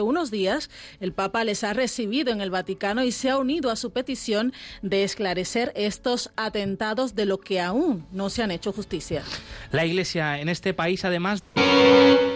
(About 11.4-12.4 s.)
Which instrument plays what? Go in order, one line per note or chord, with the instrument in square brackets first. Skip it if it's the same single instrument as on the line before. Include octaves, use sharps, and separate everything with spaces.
[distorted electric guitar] C#4 A#4 [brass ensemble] B4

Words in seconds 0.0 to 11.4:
unos días el Papa les ha recibido en el Vaticano y se ha unido a su petición de esclarecer estos atentados de lo que aún no se han hecho justicia. La Iglesia en este país además